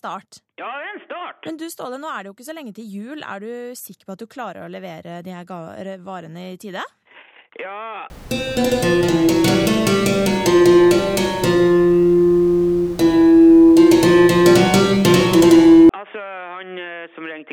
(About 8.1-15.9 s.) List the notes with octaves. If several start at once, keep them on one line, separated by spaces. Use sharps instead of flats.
C4
B3
C4
B3
F3
F3
E3
F#3
F#3
G3
A3
G3
G3
F#3
F3
F3
G3
F#3
F3
E3
F3
F#3
F3
F3
G3
F#3
G3
F3
F#3
E3
F3
E3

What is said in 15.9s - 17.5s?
altså, han eh, som ringte